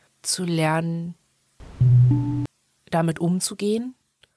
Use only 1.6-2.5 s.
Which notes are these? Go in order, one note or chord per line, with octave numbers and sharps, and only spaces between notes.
B2
D4